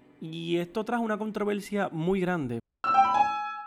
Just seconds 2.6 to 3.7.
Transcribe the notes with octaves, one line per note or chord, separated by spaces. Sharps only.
E6
G5
B5
G#5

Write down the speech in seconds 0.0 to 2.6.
y esto trajo una controversia muy grande.